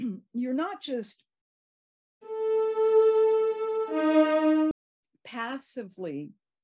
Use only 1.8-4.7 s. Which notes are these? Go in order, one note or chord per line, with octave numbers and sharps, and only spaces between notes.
A4
D#4